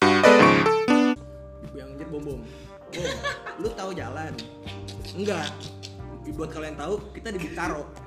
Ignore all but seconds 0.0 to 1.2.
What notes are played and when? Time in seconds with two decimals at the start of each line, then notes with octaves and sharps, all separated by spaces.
0.02 G2 F#4 C#6
0.23 G#3 B3 A4 B4 D5 D#5
0.39 D#2 G#2 C#3 F3 C#6 D7
0.66 A4
0.88 B3 D4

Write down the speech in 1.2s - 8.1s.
yang jadi bom bom bom lu tahu jalan? Enggak buat kalian tahu kita di Bintaro.